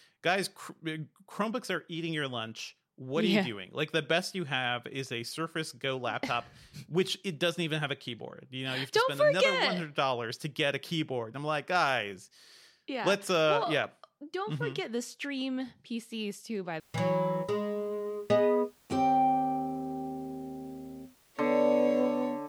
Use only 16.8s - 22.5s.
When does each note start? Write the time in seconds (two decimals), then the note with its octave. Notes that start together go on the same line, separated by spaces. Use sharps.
16.94 E3 F#3
17.49 G#3
18.30 B3 G#4 D#5
18.90 D#2 C4 G4 G5
21.39 D3 B3 C#5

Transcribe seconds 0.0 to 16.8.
guys Chr- Chromebooks are eating your lunch. What are Yeah. you doing? Like the best you have is a Surface Go laptop which it doesn't even have a keyboard. You know you have to Don't spend another $100 to get a keyboard. I'm like guys yeah. let's uh Well, yeah Don't forget the Stream PCs too. By